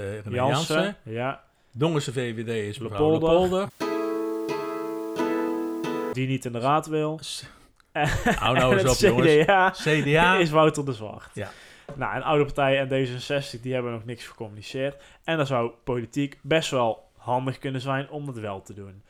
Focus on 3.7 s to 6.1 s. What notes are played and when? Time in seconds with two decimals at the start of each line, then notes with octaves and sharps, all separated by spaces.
3.80 A3 E4 G#4
4.49 A3 E4 G#4
5.16 G#3 B3 E4 A4
5.84 G#3 B3 E4 A4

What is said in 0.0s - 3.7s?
René Jansen, Jansen. ja. Dongense VVD is mevrouw Lepolder, Lepolder.